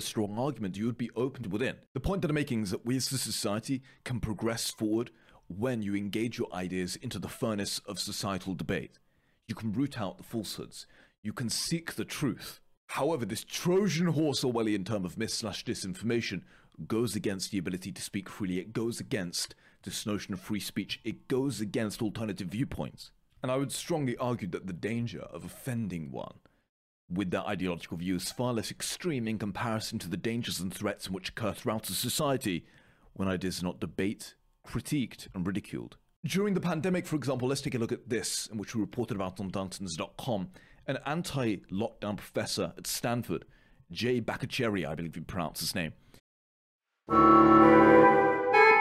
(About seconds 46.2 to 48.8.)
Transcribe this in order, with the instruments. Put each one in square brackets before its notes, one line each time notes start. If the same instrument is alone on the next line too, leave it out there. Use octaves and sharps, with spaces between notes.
[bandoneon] D2 A2 D#3 [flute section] C#6 E6
[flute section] G4 B4 G5
[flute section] G#4 A5 B5 [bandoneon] A4 G#5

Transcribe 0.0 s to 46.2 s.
a strong argument, you would be open to within. The point that I'm making is that we as a society can progress forward when you engage your ideas into the furnace of societal debate. You can root out the falsehoods. You can seek the truth. However, this Trojan horse Orwellian term of mis slash disinformation goes against the ability to speak freely. It goes against this notion of free speech. It goes against alternative viewpoints. And I would strongly argue that the danger of offending one with their ideological views is far less extreme in comparison to the dangers and threats which occur throughout a society when ideas are not debated, critiqued, and ridiculed. During the pandemic, for example, let's take a look at this, in which we reported about on Darntons.com. An anti lockdown professor at Stanford, Jay Bhattacharya, I believe you pronounce his name,